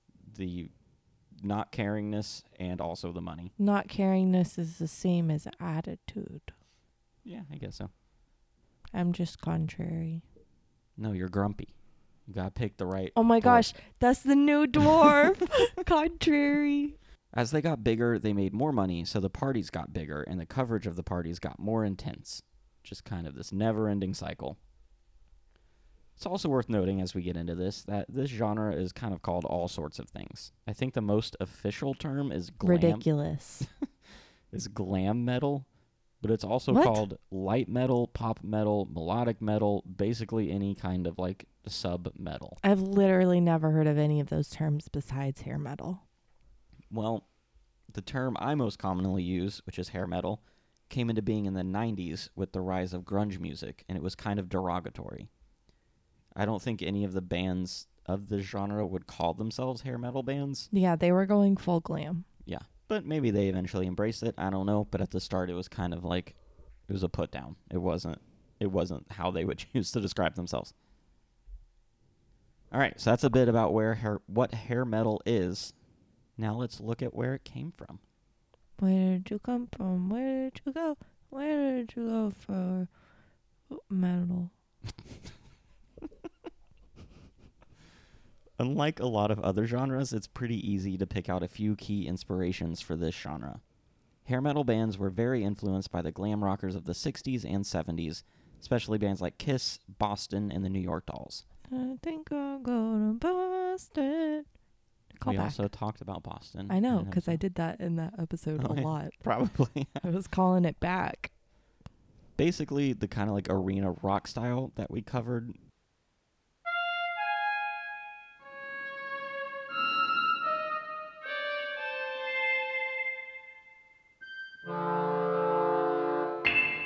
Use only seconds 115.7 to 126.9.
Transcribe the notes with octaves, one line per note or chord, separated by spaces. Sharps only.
F5
G#5
C#5
E6 F6
D#5
C#5 D5 G6
C5 A5
C7
G6
D3 F3
C7 E7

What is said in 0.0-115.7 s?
the not caringness, and also the money. Not caringness is the same as attitude. Yeah, I guess so. I'm just contrary. No, you're grumpy. You gotta pick the right. Oh my dwarf. gosh, that's the new dwarf. contrary. As they got bigger, they made more money, so the parties got bigger, and the coverage of the parties got more intense. Just kind of this never-ending cycle. It's also worth noting as we get into this that this genre is kind of called all sorts of things. I think the most official term is glam. Ridiculous. is glam metal, but it's also What? called light metal, pop metal, melodic metal, basically any kind of like sub metal. I've literally never heard of any of those terms besides hair metal. Well, the term I most commonly use, which is hair metal, came into being in the 90s with the rise of grunge music, and it was kind of derogatory. I don't think any of the bands of this genre would call themselves hair metal bands. Yeah, they were going full glam. Yeah, but maybe they eventually embraced it. I don't know, but at the start it was kind of like it was a put down. It wasn't it wasn't how they would choose to describe themselves. All right, so that's a bit about where hair, what hair metal is. Now let's look at where it came from. Where did you come from? Where did you go? Where did you go for metal? Unlike a lot of other genres, it's pretty easy to pick out a few key inspirations for this genre. Hair metal bands were very influenced by the glam rockers of the 60s and 70s, especially bands like Kiss, Boston, and the New York Dolls. I think I'll go to Boston. Call we back. also talked about Boston. I know because I did that in that episode Oh, a yeah. lot. Probably. I was calling it back. Basically, the kind of like arena rock style that we covered